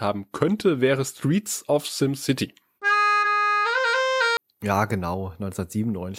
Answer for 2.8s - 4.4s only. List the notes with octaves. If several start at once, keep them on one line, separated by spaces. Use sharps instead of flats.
G#4
G#4
A#4
C5
A#4
C5
A#4